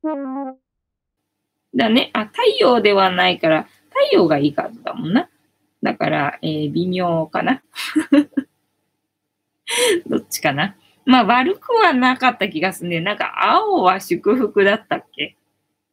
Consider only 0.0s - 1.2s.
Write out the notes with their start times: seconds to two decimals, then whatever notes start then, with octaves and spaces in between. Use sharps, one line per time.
0.04 D#4
0.14 C#4
0.25 C4
0.36 C#4
0.44 C4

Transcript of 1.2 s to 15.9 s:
だね。あ、太陽ではないから、太陽がいいカードだもんな。だから、えー、微妙かな。どっちかな？まあ悪くはなかった気がするね。なんか青は祝福だったっけ？